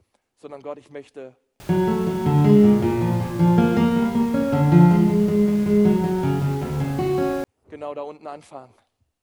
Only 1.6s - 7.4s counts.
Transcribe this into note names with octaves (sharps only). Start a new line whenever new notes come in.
F#3
A3
F#3
D3
G#3
A#2
A#2
F3
A#2
F3
A#3
A#3
G3
A#3
C#4
D3
F3
G#3
G#3
G#3
G#3
G#3
F#3
F#3
C#3
C#3
D2
C#3
F#4
C#4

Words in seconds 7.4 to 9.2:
genau da unten anfangen.